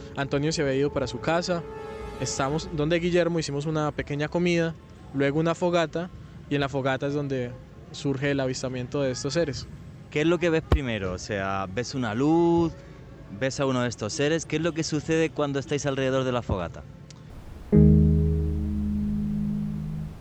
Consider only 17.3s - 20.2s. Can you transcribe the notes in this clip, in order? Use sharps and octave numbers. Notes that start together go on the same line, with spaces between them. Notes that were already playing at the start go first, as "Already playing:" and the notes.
D#2 D#3 G#3